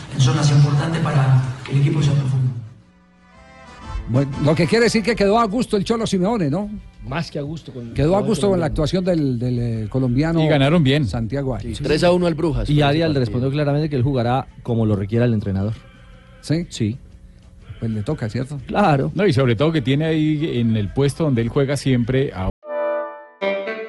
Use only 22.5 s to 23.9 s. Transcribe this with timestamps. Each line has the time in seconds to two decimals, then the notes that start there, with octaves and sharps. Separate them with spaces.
22.66 B3 E4 A4 D5
23.41 G3
23.67 A3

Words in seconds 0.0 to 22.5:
en zonas importantes para que el equipo sea profundo. Bueno, lo que quiere decir que quedó a gusto el Cholo Simeone, ¿no? Más que a gusto. Con Quedó a gusto con la actuación del, del, eh, colombiano. Y ganaron bien. Santiago Arias. 3 a 1 al Brujas. Y Arias le respondió claramente que él jugará como lo requiera el entrenador. Sí, Sí, pues le toca, ¿cierto? claro. No, y sobre todo que tiene ahí en el puesto donde él juega siempre a